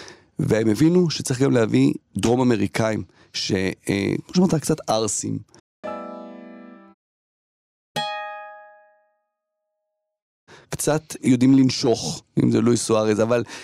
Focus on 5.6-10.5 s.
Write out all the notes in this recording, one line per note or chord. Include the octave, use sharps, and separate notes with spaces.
G3 A3 B3 E4 D5 D#5 G#5 E6
D#5 G#5